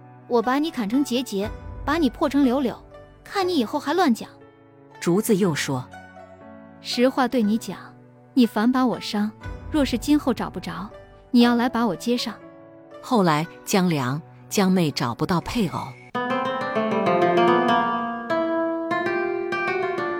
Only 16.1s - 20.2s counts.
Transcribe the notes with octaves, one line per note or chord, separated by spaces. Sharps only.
B3
C4
C4
D4
A3
G3
F3
F3
A#3
B3
A#3
E4
F4
G4
G4
F#4
F4
D4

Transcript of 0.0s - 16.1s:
我把你砍成节节，把你破成柳柳，看你以后还乱讲。”竹子又说：“实话对你讲，你反把我伤，若是今后找不着，你要来把我接上。”后来江良、江妹找不到配偶，